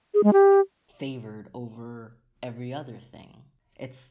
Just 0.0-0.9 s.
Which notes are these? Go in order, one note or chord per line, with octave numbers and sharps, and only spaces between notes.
G#4
G#3
G4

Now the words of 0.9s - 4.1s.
favored over every other thing. It's